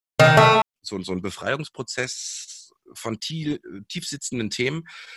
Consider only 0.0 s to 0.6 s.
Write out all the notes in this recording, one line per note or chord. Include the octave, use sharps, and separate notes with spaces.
D#3
A3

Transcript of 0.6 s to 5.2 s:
so, so ein Befreiungsprozess von tief, tiefsitzenden Themen,